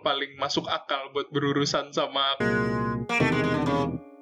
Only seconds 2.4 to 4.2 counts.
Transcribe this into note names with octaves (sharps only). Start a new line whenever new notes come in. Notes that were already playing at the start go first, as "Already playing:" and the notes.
Already playing: C2 A#2 F#3 G#3 A#3
A#3
E1 E2 C3 D#3 A3
G#3
G#3
D3
C#3